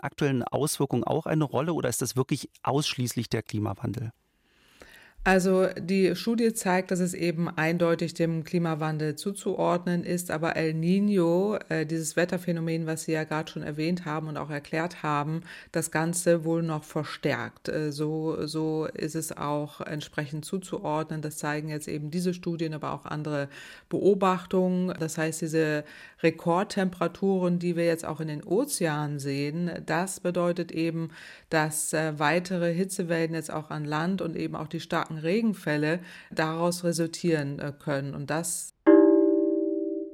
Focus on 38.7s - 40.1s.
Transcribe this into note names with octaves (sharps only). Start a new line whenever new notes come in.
D#4 E4 G4 D5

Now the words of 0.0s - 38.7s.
aktuellen Auswirkungen auch eine Rolle oder ist das wirklich ausschließlich der Klimawandel? Also die Studie zeigt, dass es eben eindeutig dem Klimawandel zuzuordnen ist, aber El Nino, äh, dieses Wetterphänomen, was Sie ja gerade schon erwähnt haben und auch erklärt haben, das Ganze wohl noch verstärkt. Äh, so, so ist es auch entsprechend zuzuordnen. Das zeigen jetzt eben diese Studien, aber auch andere Beobachtungen. Das heißt, diese Rekordtemperaturen, die wir jetzt auch in den Ozeanen sehen, das bedeutet eben, dass äh, weitere Hitzewellen jetzt auch an Land und eben auch die starken starken Regenfälle daraus resultieren äh, können. Und das